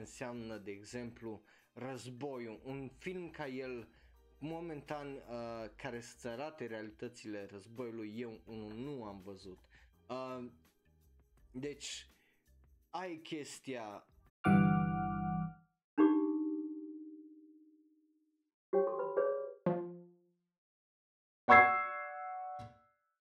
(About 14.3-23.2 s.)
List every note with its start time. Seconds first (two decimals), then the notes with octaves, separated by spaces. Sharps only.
14.44 G1 G2 E3 F#5 D6 F6
15.98 D4 D#4 F#4 G4 D6
18.73 F#4 G4 C#5 G5
18.87 A4 C6 C#6
18.99 B4 B5
19.17 G#4 B4 C#5 D5
19.66 F3
21.48 D5 F#5 C#6 E6 G#6 C7